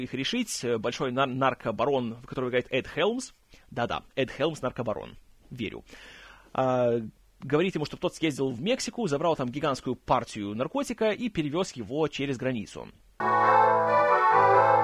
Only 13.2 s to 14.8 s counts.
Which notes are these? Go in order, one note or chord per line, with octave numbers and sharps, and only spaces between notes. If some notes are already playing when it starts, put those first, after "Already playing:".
Already playing: A2 E3 F#4
A4 C5
B4 D5
F#4 A4
A2 E3 G4 B4
A4 C5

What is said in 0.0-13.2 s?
их решить, большой нар- наркобарон, в которого играет Эд Хелмс, да-да, Эд Хелмс наркобарон, верю, uh, говорит ему, чтобы тот съездил в Мексику, забрал там гигантскую партию наркотика и перевез его через границу.